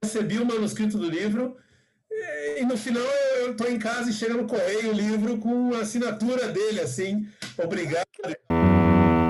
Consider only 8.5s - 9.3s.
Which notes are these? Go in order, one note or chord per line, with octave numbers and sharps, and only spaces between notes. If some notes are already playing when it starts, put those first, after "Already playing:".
Already playing: E2
F#2
F#2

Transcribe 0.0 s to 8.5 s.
recebi o manuscrito do livro. E no final eu estou em casa e chega no correio o livro com a assinatura dele, assim, obrigado